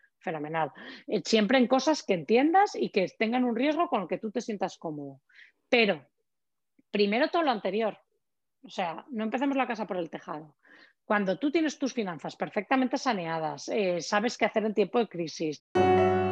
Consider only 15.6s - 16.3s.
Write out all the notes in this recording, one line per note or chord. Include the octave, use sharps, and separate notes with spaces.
G2 F#3 C#4 F#4
E5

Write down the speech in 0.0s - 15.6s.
Fenomenal. Eh, siempre en cosas que entiendas y que tengan un riesgo con el que tú te sientas cómodo. Pero, primero todo lo anterior. O sea, no empecemos la casa por el tejado. Cuando tú tienes tus finanzas perfectamente saneadas, eh, sabes qué hacer en tiempo de crisis,